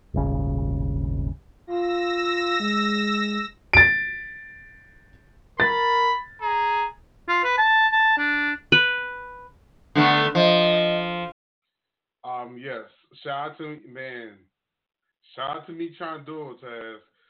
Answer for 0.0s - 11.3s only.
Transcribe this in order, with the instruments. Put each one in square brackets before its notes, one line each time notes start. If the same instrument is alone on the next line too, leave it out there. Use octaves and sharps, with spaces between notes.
[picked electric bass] D#1 G#1 C#3
[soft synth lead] F4 [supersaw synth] E6 A#6
[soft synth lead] G#3
[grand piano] A6 D7
[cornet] A#4 [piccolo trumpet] B5 [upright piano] A6
[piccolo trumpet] G#4 [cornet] A#5
[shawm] F4
B4
A5
A5
D4
[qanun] B4
[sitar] D3 A3 B3
[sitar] F3 [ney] D#5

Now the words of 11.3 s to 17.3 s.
Um, yes, shout out to man, shout out to me trying to do it, Taz.